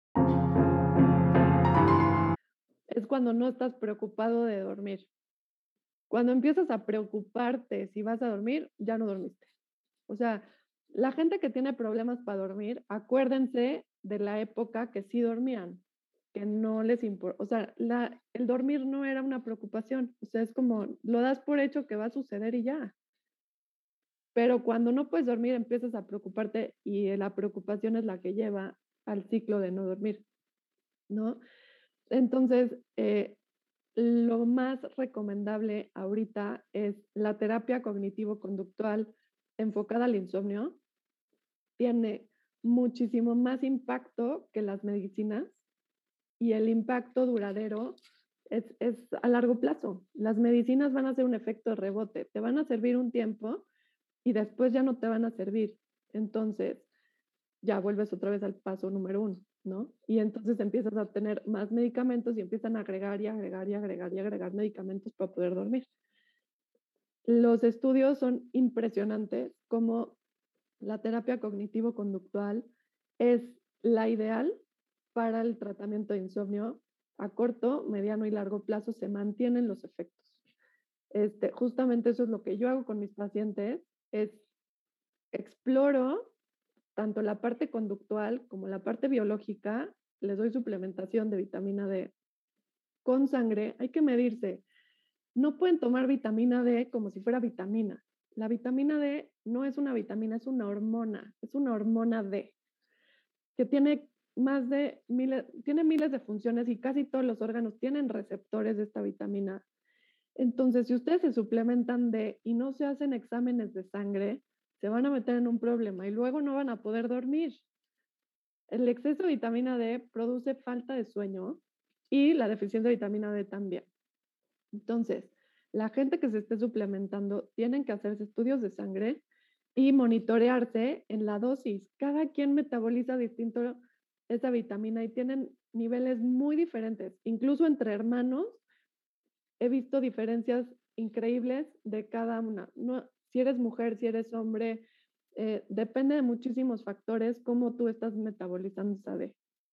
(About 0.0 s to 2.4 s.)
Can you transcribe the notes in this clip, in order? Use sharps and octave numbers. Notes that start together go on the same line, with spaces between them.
F2 C#3 F3 A#5
F2 C#3 F3
F2 C#3 F3
F2 C#3 F3
A#5
G2 E3 B5
C6
C6
E3